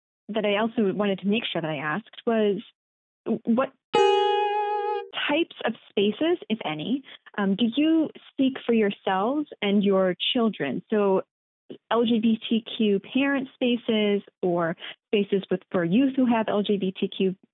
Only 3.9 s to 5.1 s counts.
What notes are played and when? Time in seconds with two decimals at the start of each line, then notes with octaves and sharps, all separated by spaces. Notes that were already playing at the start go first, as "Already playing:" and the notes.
3.95 G4 G#4 A#4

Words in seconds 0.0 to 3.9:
that I also wanted to make sure that I asked was what